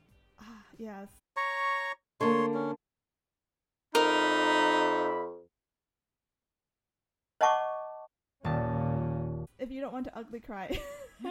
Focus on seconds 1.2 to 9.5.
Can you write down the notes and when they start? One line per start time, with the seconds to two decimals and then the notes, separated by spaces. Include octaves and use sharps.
1.37 C#5 A#5 C#6
2.21 D3 A#3 C#5 C6
2.54 C#4
3.95 F2 D#4 A#4 D5 E5 B5
7.41 C#5 D#5 F#5 A5 C#6 D6
8.44 D#1 A#2 C#4 A5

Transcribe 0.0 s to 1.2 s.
Ah, yes.